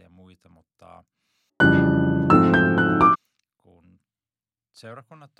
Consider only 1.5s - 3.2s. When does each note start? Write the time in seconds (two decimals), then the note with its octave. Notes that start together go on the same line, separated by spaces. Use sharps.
1.60 F2 C#3 E3 G3 F#6
2.30 G#2 F3 A3 C4 E6
2.54 G6
2.78 F#6
3.01 D6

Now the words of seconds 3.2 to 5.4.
kun seurakunnat